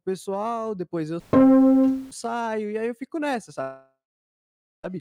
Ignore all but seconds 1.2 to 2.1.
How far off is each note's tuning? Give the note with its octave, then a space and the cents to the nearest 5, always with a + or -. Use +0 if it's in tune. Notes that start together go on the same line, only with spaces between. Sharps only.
C4 +25 C5 +0